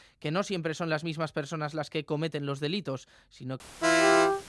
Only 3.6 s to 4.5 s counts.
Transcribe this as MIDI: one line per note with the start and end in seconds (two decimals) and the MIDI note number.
3.83 4.25 52
3.83 4.25 64
3.83 4.25 65
3.98 4.35 67